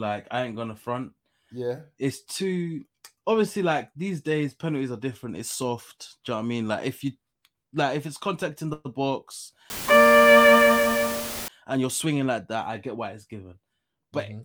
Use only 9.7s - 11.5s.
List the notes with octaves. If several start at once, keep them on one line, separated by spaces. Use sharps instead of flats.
A#3 D5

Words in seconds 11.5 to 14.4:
and you're swinging like that, I get why it's given. But Mhm.